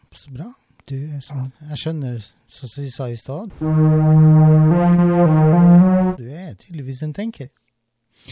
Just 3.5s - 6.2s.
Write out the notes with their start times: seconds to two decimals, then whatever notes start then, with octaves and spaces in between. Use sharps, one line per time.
3.61 D#3
4.71 F3
4.98 F3
5.26 D#3
5.53 F3
5.81 F#3